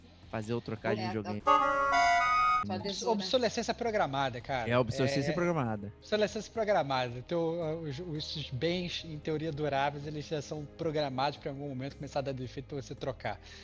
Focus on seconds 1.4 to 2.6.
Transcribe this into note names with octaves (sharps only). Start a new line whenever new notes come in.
D4 G#4 C#5
C#4
F5 F#5 B5
F#5 D#6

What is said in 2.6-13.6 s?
atualizou, né? Obsolescência programada, cara. É obsolescência programada. Obsolescência programada. Então, os, os bens, em teoria, duráveis, eles já são programados para em algum momento começar a dar defeito para você trocar.